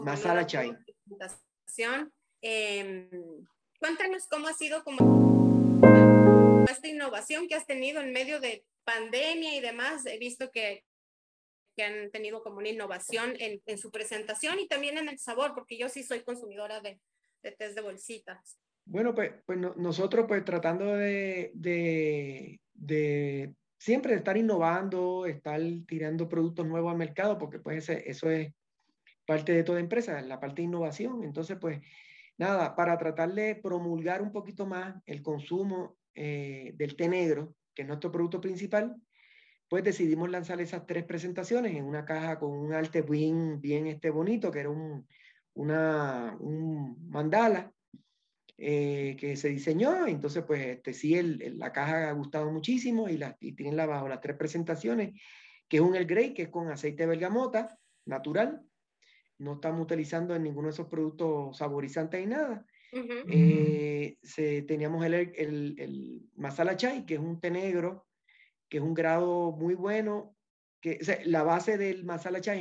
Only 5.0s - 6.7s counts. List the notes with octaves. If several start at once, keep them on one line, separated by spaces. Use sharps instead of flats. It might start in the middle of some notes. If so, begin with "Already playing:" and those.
Already playing: A#2 F#3 C4 D#4 G#4
A#2 G#3 D#4 C5
G#4
A#4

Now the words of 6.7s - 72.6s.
esta innovación que has tenido en medio de pandemia y demás, he visto que, que han tenido como una innovación en, en, su presentación y también en el sabor, porque yo sí soy consumidora de, de test de bolsitas. Bueno, pues, pues no, nosotros pues tratando de, de, de, siempre estar innovando, estar tirando productos nuevos al mercado, porque pues eso es parte de toda empresa, la parte de innovación. Entonces, pues nada, para tratar de promulgar un poquito más el consumo eh, del té negro, que es nuestro producto principal, pues decidimos lanzar esas tres presentaciones en una caja con un arte bien, bien este bonito, que era un, una, un mandala eh, que se diseñó. Entonces, pues este, sí, el, la caja ha gustado muchísimo y, la, y tienen bajo las tres presentaciones, que es un El Grey, que es con aceite de bergamota natural. No estamos utilizando en ninguno de esos productos saborizantes ni nada. Eh, se, teníamos el, el, el, masala chai, que es un té negro, que es un grado muy bueno. Que, o sea, la base del masala chai